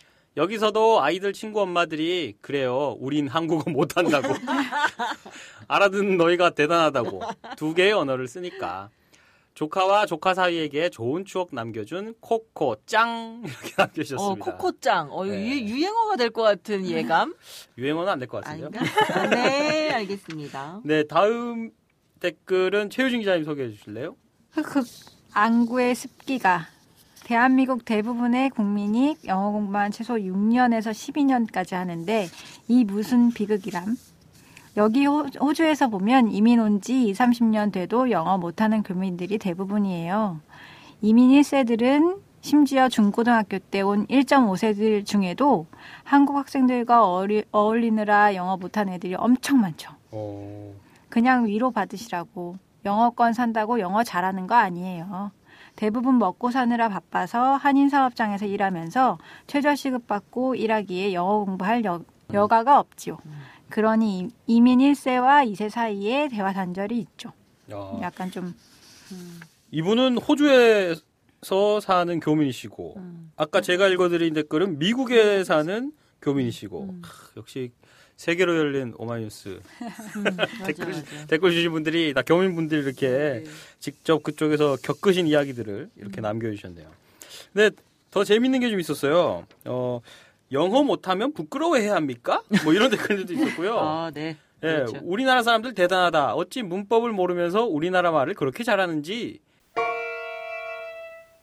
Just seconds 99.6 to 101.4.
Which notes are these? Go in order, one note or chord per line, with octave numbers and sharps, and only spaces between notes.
A#4 E5 F5 C#6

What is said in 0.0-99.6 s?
여기서도 아이들 친구 엄마들이 그래요. 우린 한국어 못 한다고. 알아듣는 너희가 대단하다고. 두 개의 언어를 쓰니까. 조카와 조카 사이에게 좋은 추억 남겨준 코코 짱 이렇게 어, 남겨주셨습니다. 코코 짱. 어, 네. 유행어가 될 것 같은 예감? 유행어는 안 될 것 같은데요. 아닌가? 네, 알겠습니다. 네, 다음 댓글은 최유진 기자님 소개해 주실래요? 흑흑 안구의 습기가 대한민국 대부분의 국민이 영어 공부만 최소 6년에서 12년까지 하는데 이 무슨 비극이람? 여기 호, 호주에서 보면 이민 온 지 2, 30년 돼도 영어 못하는 교민들이 대부분이에요. 이민 1세들은 심지어 중고등학교 때 온 1.5세들 중에도 한국 학생들과 어울리, 어울리느라 영어 못하는 애들이 엄청 많죠. 어, 그냥 위로 받으시라고 영어권 산다고 영어 잘하는 거 아니에요. 대부분 먹고 사느라 바빠서 한인 사업장에서 일하면서 최저 시급 받고 일하기에 영어 공부할 여, 여가가 없지요. 그러니 이- 이민 1세와 2세 사이에 대화 단절이 있죠. 야. 약간 좀 이분은 호주에서 사는 교민이시고 아까 제가 읽어드린 댓글은 미국에 사는 교민이시고 크, 역시 세계로 열린 오마이뉴스 댓글, 맞아. 댓글 주신 분들이 다 교민분들이 이렇게 직접 그쪽에서 겪으신 이야기들을 이렇게 남겨주셨네요. 근데 더 재밌는 게 좀 있었어요. 어, 영어 못하면 부끄러워해야 합니까? 뭐 이런 댓글들도 있었고요. 아, 네. 예, 그렇죠. 우리나라 사람들 대단하다. 어찌 문법을 모르면서 우리나라 말을 그렇게 잘하는지